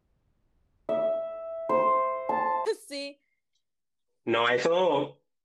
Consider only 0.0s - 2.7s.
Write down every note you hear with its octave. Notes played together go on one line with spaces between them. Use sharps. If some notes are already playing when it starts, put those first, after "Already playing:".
E5
C5
A5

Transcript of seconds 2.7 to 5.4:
sí. No, eso